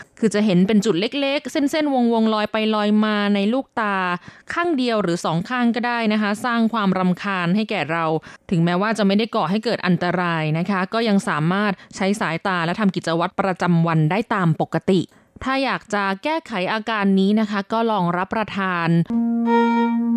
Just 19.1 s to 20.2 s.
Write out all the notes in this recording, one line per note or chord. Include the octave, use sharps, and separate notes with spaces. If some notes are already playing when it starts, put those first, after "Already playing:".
Already playing: A#3
A#4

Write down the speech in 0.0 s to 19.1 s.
คือจะเห็นเป็นจุดเล็กๆ เส้นๆ วงๆ ลอยไปลอยมาในลูกตาข้างเดียวหรือสองข้างก็ได้นะคะ สร้างความรำคาญให้แก่เราถึงแม้ว่าจะไม่ได้ก่อให้เกิดอันตรายนะคะ ก็ยังสามารถใช้สายตาและทำกิจวัตรประจำวันได้ตามปกติถ้าอยากจะแก้ไขอาการนี้นะคะ ก็ลองรับประทาน